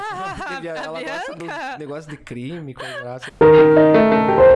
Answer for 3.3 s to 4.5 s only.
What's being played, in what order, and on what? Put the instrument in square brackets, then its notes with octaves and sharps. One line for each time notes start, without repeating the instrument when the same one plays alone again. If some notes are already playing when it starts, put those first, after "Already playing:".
[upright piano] D#3 [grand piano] A#4
[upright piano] D#3
D#4
A3
A3
G4
[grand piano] C5